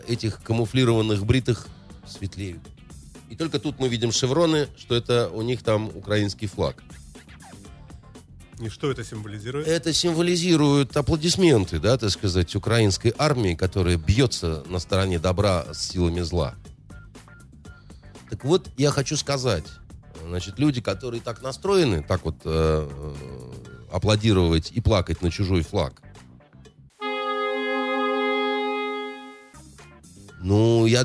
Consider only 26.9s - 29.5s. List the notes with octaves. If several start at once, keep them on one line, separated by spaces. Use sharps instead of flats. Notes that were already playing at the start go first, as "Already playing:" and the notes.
C4 G#4